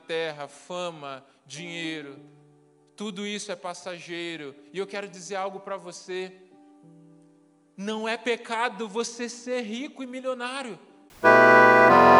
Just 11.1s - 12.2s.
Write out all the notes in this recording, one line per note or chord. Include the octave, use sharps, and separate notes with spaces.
B2 A3 E4 G4 B4
F2 C3 G3 B3 F4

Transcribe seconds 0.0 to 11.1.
terra, fama, dinheiro, tudo isso é passageiro. E eu quero dizer algo para você. Não é pecado você ser rico e milionário.